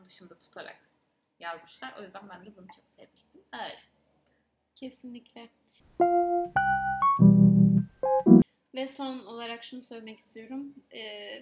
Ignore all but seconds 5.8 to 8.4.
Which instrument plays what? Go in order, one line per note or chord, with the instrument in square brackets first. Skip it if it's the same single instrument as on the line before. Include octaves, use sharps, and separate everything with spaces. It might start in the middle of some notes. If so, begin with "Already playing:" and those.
[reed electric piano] F4 F5
C2 G5 F#6
C#6
B2 E3 G3
C5 G#5
F3 G3 A#3 B3 E4 F#4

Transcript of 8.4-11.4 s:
Ve son olarak şunu söylemek istiyorum. Ee,